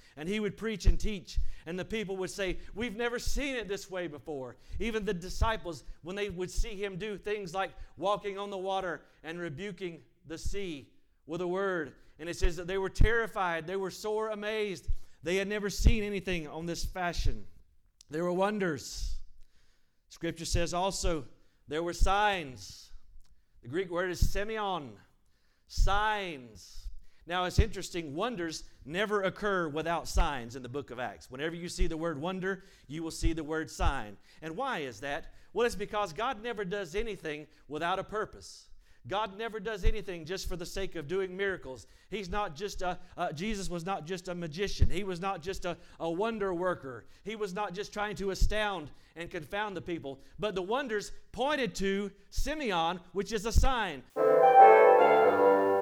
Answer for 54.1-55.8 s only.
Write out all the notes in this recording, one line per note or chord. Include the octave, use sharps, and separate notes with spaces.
D3 E3 C4
G5
F3 G3 A3 A4 B4 C#5
D2 F5
G2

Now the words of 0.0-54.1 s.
and he would preach and teach, and the people would say, We've never seen it this way before. Even the disciples, when they would see him do things like walking on the water and rebuking the sea with a word, and it says that they were terrified, they were sore amazed. They had never seen anything on this fashion. There were wonders. Scripture says also there were signs. The Greek word is semeion signs. Now, it's interesting, wonders never occur without signs in the book of Acts. Whenever you see the word wonder, you will see the word sign. And why is that? Well, it's because God never does anything without a purpose. God never does anything just for the sake of doing miracles. He's not just a, uh, Jesus was not just a magician. He was not just a, a wonder worker. He was not just trying to astound and confound the people. But the wonders pointed to semeion, which is a sign.